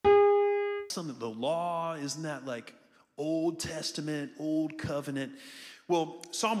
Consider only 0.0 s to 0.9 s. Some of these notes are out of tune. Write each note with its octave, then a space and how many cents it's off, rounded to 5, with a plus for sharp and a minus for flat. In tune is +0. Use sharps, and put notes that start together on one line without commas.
G#4 -35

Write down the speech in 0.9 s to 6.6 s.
something, the law, isn't that like Old Testament, Old Covenant? Well, Psalm